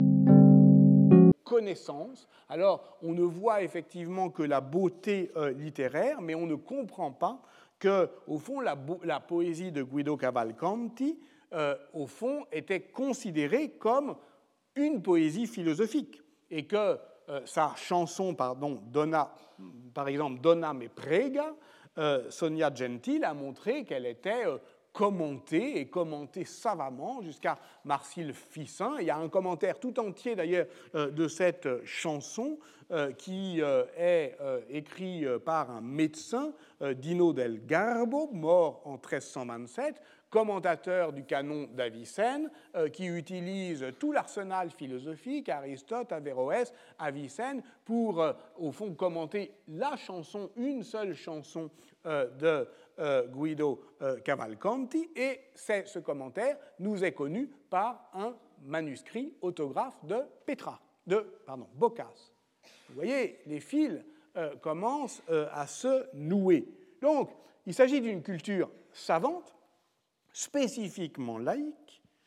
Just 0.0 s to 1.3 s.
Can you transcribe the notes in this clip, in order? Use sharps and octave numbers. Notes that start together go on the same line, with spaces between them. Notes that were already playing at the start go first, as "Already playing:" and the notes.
Already playing: D3 G3 C4
D3 G3 C4
F3 G#3 C#4 F#4